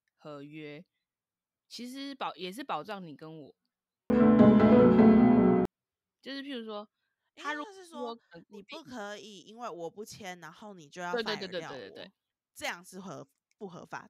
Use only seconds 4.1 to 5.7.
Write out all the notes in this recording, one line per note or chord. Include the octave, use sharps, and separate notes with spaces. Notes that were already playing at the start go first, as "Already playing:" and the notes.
Already playing: D2 B3
D3 A3
D2 G#3
D2 A3
B3
F#3 A3
C#2 A3
B2
F#3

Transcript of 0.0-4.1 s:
合约，其实保也是保障你跟我，